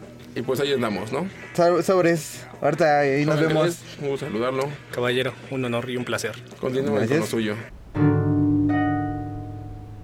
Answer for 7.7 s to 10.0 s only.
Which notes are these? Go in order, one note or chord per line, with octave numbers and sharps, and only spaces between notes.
G#2 D3 D#3 D4 F#4
D#5 F#5